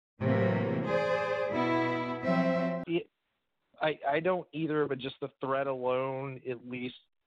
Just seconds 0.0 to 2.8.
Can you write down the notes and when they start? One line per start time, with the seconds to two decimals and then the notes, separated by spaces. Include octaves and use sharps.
0.21 A2 C3 E3 F#3 A#3
0.84 G#4 C5 D5
1.49 B2 B3 E4
2.24 F3 F#3 C4 E5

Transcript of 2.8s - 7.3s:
It, I I don't either, but just the threat alone, at least,